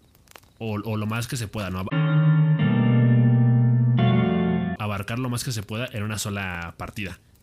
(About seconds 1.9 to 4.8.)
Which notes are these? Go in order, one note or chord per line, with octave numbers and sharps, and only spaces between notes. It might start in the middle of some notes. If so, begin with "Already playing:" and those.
D3 D#3 C#4
B2 G3 A3 A#3
F2 G3 A3 F#4 F5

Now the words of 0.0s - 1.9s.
O, lo más que se pueda, ¿no?